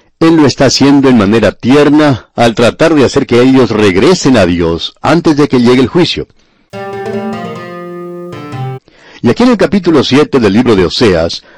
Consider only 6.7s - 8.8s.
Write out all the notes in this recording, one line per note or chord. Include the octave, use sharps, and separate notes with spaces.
G3
G3
A3
G3
F3
D#3
F3
D3
C3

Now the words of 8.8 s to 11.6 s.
Y aquí en el capítulo 7 del libro de Oseas,